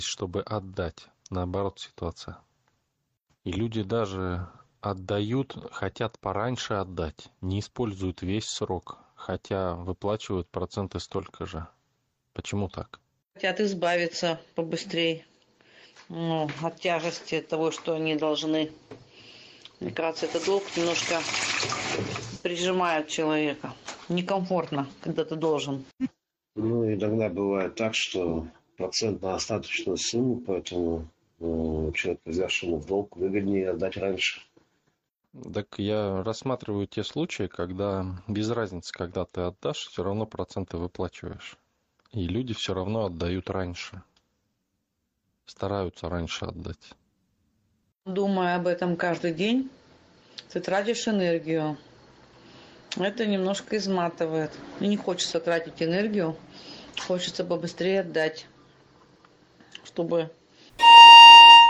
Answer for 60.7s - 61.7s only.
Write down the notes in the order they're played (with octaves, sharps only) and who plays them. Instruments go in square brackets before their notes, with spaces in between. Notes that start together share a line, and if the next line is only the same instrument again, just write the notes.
[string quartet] A#5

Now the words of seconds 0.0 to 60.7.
чтобы отдать? Наоборот ситуация. И люди даже отдают, хотят пораньше отдать, не используют весь срок, хотя выплачивают проценты столько же. Почему так? Хотят избавиться побыстрее ну, от тяжести того, что они должны. Мне кажется, это долг немножко прижимает человека. Некомфортно, когда ты должен. Ну, иногда бывает так, что процент на остаточную сумму, поэтому э, человеку, взявшему в долг, выгоднее отдать раньше. Так я рассматриваю те случаи, когда без разницы, когда ты отдашь, все равно проценты выплачиваешь. И люди все равно отдают раньше. Стараются раньше отдать. Думая об этом каждый день, ты тратишь энергию. Это немножко изматывает. И не хочется тратить энергию, хочется побыстрее отдать, чтобы